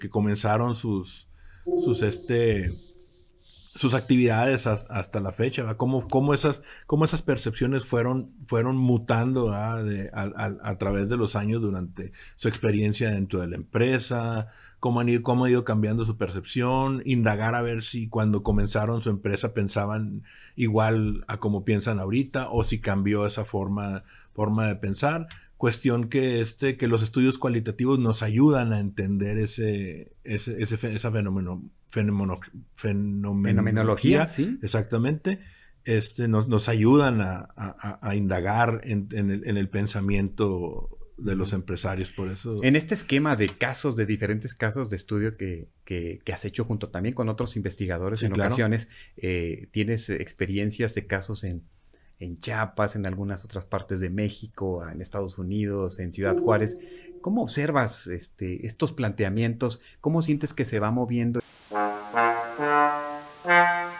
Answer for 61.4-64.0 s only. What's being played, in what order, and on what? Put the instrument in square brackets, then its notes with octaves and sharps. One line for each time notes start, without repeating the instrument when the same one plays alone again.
[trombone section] G#2
A#2
D3
F3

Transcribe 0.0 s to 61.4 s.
que comenzaron sus, sus este sus actividades hasta la fecha, cómo, cómo, esas, cómo esas percepciones fueron, fueron mutando de, a, través de los años durante su experiencia dentro de la empresa, cómo han ido, cómo ha ido cambiando su percepción, indagar a ver si cuando comenzaron su empresa pensaban igual a como piensan ahorita o si cambió esa forma, forma de pensar cuestión que este que los estudios cualitativos nos ayudan a entender ese, ese, esa fenómeno, fenomenología, ¿sí? exactamente este nos, nos ayudan a, a, indagar en, el, en, el, pensamiento de los empresarios por eso en este esquema de casos de diferentes casos de estudio que, que, has hecho junto también con otros investigadores en ocasiones eh, tienes experiencias de casos en en Chiapas, en algunas otras partes de México, en Estados Unidos, en Ciudad Juárez. ¿Cómo observas este, estos planteamientos? ¿Cómo sientes que se va moviendo